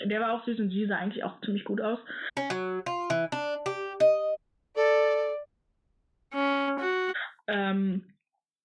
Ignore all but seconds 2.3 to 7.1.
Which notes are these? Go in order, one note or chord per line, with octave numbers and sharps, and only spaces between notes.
C#4
F#3
F4
E3
D4
G4
D#5
A4 D5
C#4
F#4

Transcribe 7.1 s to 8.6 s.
Ähm,